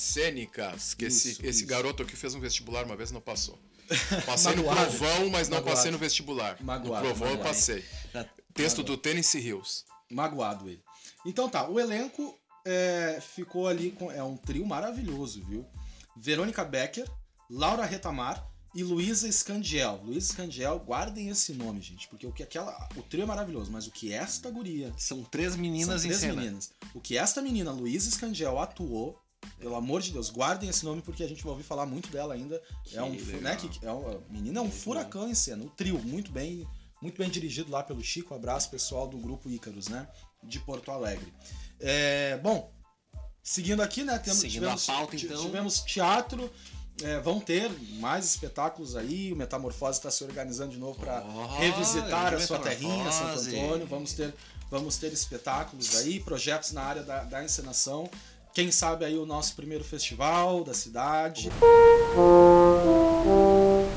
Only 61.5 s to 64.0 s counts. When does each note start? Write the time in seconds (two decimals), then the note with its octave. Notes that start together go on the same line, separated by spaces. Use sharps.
61.62 A#4
62.16 F3
62.85 E4
63.25 G3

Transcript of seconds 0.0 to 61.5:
Cênicas, que isso, esse, esse garoto aqui fez um vestibular uma vez não passou. Passei no provão, mas não passei no vestibular. Magoado, no provão magoado. eu passei. Texto do Tennessee Hills. Magoado ele. Então tá, o elenco é, ficou ali com. É um trio maravilhoso, viu? Verônica Becker, Laura Retamar e Luísa Scandiel. Luísa Scandiel, guardem esse nome, gente, porque o que aquela, o trio é maravilhoso, mas o que esta guria, são três meninas são três em cena. meninas. O que esta menina, Luísa Scandiel, atuou Pelo amor de Deus, guardem esse nome porque a gente vai ouvir falar muito dela ainda. é um, legal. né, que é uma menina é um furacão em cena, o trio, muito bem, muito bem dirigido lá pelo Chico. Abraço pessoal do grupo Ícaros, né, de Porto Alegre. É, bom, seguindo aqui, né, temos Seguindo tivemos, a pauta, então. tivemos teatro, é, vão ter mais espetáculos aí. O Metamorfose está se organizando de novo para Olha, revisitar a sua terrinha, Santo Antônio. Vamos ter, vamos ter espetáculos aí, projetos na área da, da encenação. Quem sabe aí o nosso primeiro festival da cidade.